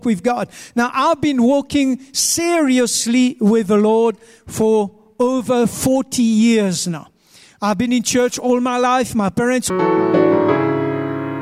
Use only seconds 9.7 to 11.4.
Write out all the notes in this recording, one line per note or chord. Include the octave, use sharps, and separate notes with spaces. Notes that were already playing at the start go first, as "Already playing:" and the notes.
Already playing: F#3
E3 F#4 A4
A2
E3 D4 F#4
G#2
C#3 E4 G#4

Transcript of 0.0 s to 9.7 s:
with God. Now, I've been walking seriously with the Lord for over 40 years now. I've been in church all my life. My parents